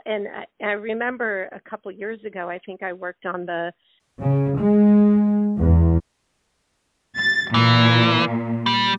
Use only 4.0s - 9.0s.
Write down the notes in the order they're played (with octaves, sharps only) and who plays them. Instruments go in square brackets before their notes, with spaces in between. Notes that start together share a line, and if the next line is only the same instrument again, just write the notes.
[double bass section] C#3
G#3
E2
[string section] A6
[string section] A#2 [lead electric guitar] E3
[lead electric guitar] G3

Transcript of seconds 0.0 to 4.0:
And I, I remember a couple of years ago, I think I worked on the